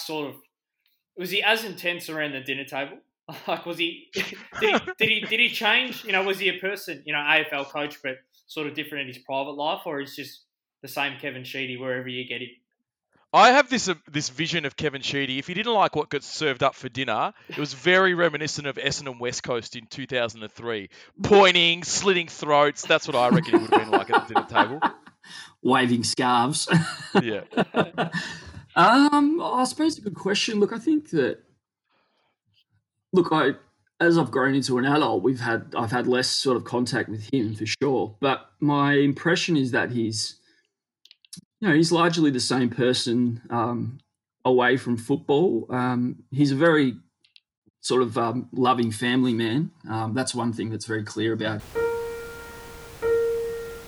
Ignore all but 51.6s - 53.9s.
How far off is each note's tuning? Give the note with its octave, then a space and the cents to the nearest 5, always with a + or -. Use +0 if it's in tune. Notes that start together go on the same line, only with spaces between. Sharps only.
A#4 -5
A#4 -15